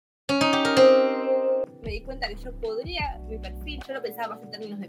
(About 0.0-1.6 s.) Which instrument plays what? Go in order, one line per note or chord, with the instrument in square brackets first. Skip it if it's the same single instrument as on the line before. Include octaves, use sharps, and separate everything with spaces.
[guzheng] C#4
D#4
G4
A#4
C4